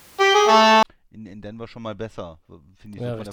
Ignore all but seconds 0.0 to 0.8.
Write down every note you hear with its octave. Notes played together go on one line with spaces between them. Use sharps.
G4
G#4
A3 A4